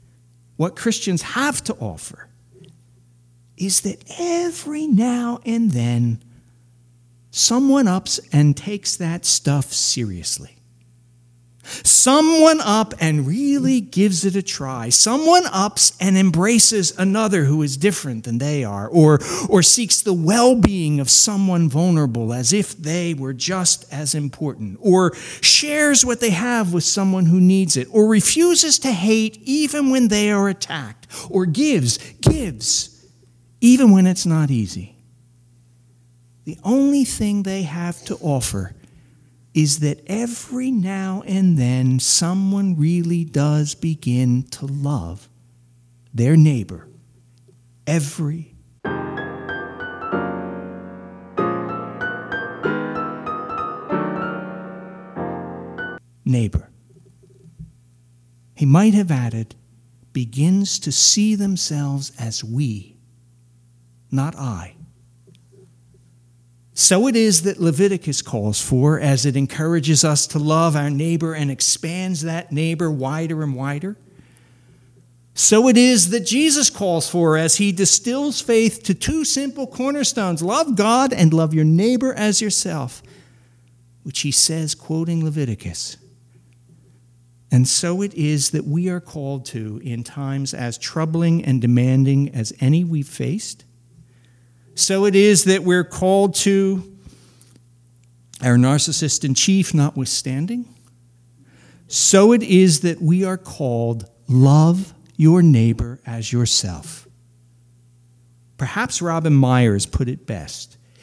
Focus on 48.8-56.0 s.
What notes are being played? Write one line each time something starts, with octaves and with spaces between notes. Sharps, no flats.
F2 C3 D#3 G#3 G6
G#6
G6
F#6
E6
F2 C#3 F#3 A#3 D4 F6
A#2 F3 G#3 C#4 D#6
E6
F#6
G6
D#3 G#3 B3 F6
E6
D#6
E6
D#6
D#3 F#3 A3 D4 E6
E6
F6
F2 C3 F3 A#3 D#4
F#6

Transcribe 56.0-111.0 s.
neighbor. He might have added, begins to see themselves as we, not I. So it is that Leviticus calls for as it encourages us to love our neighbor and expands that neighbor wider and wider. So it is that Jesus calls for as he distills faith to two simple cornerstones love God and love your neighbor as yourself, which he says, quoting Leviticus. And so it is that we are called to in times as troubling and demanding as any we've faced. So it is that we're called to, our narcissist in chief notwithstanding. So it is that we are called love your neighbor as yourself. Perhaps Robin Meyers put it best.